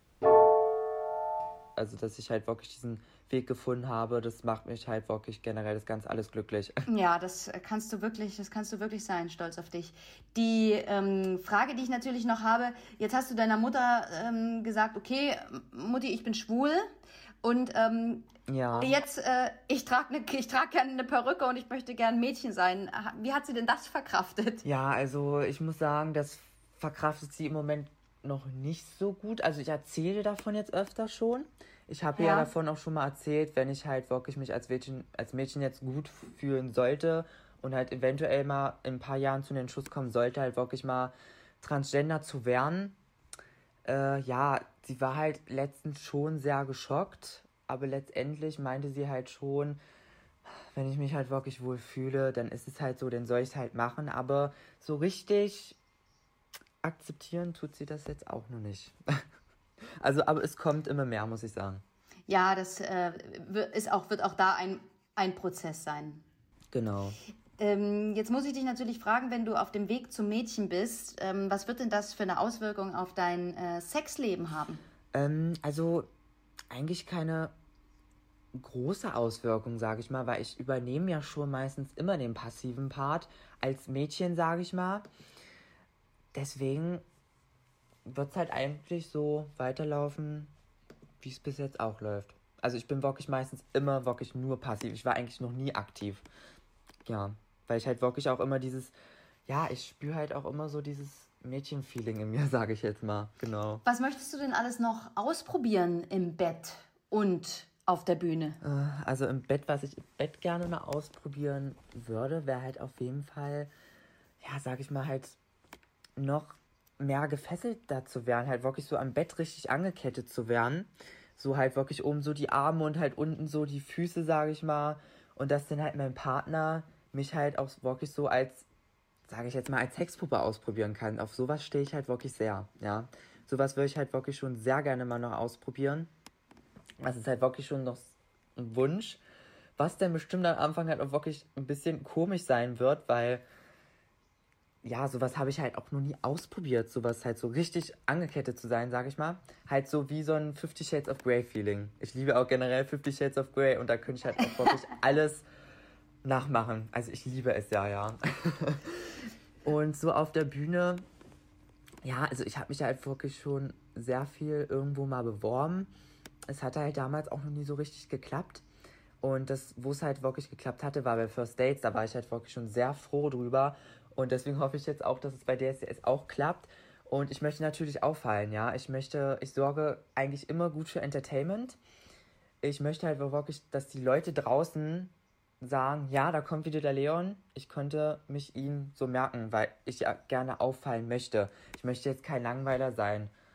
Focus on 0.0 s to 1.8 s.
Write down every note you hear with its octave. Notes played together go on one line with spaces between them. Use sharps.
A4 D#5 F5 F#5 A5 C#6